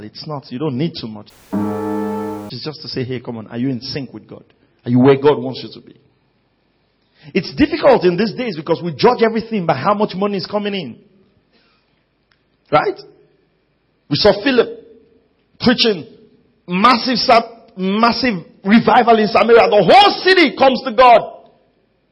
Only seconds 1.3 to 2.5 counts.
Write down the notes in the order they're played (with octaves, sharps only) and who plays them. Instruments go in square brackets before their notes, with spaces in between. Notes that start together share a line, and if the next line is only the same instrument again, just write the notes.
[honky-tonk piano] G#2 [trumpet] A4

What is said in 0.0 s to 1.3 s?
It's not, you don't need too much.